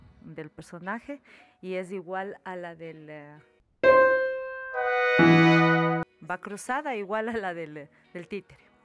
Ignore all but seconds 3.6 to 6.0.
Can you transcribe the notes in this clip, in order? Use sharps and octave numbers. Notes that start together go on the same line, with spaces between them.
C5
B4 D#5 F#5
E3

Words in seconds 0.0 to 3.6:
del personaje y es igual a la del, eh,